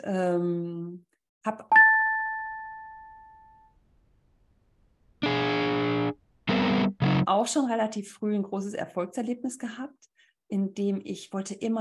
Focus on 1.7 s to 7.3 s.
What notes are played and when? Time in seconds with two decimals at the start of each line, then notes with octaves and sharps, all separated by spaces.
1.72 A5 A6
5.23 D4 G#4
6.49 G3 B3 C4 G#4 A#4
7.02 C#3 F#3 D#4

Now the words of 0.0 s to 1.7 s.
ähm, habe